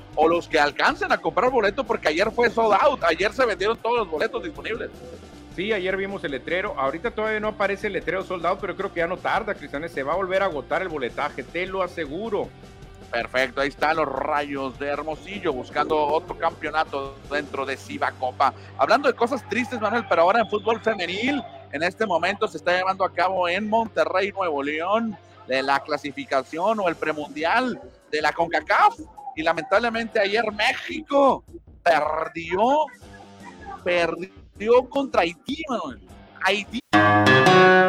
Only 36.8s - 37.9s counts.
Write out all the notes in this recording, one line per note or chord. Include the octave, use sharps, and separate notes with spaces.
G#2
C3
F#3